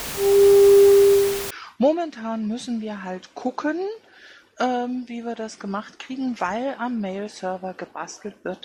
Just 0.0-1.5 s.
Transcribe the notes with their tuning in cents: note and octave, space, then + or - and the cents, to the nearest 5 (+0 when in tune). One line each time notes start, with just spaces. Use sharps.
G4 +30